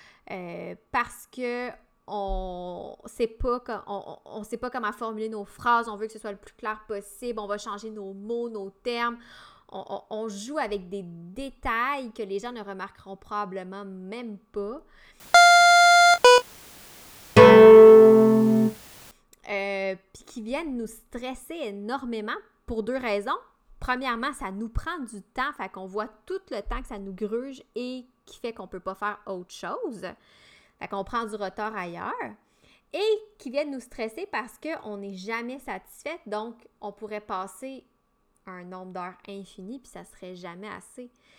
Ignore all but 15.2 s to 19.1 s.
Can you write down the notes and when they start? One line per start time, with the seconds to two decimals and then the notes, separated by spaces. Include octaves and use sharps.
15.34 F5
16.24 B4
17.37 C3 A3 B4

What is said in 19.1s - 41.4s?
euh, puis qui viennent nous stresser énormément pour deux raisons premièrement, ça nous prend du temps, fait qu'on voit tout le temps que ça nous gruge et qui fait qu'on peut pas faire autre chose. Fait qu'on prend du retard ailleurs. Et qui viennent nous stresser parce qu'on n'est jamais satisfait, donc on pourrait passer un nombre d'heures infini, puis ça serait jamais assez.